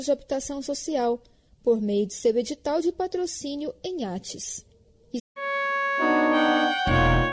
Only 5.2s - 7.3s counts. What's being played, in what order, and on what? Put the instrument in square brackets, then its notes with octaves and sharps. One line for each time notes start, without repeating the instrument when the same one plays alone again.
[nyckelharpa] C#5
[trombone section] B3 D4 D#4 [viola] F#4
[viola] F#5 G5
[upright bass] E1 [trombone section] A#2 D#4 F4 [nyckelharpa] C#5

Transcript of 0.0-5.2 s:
de habitação social, por meio de seu edital de patrocínio em ATES. E